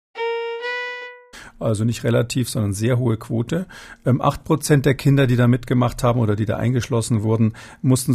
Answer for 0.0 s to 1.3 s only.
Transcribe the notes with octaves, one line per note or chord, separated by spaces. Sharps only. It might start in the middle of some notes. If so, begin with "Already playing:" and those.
A#4
B4